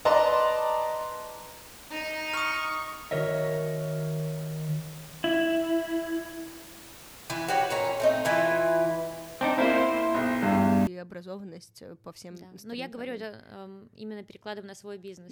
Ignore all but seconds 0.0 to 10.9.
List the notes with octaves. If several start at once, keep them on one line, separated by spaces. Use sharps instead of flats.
B4 D5 D#5 A5 A#5 C6
D#4
C#6 D#6 F6
D#3 F#4 A#4 C#5 D#5 E5
E4
E3 B4
F#4 G4 B4 C#5
A#2 C#4 A#5
A3 C4 D#4
E3 E4 F4 B4
C4 D4 D#4
A#3 C4 E4 C5
C6
B1
E2 G2